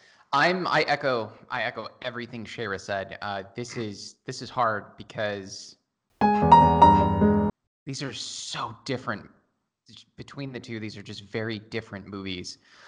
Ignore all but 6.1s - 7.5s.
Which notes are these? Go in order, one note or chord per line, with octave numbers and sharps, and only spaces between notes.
G#3 G#5
E2
A#5
E2
G2 A#5
G2
G#3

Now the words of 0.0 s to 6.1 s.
I'm. I echo. I echo everything Shayra said. Uh, this is this is hard because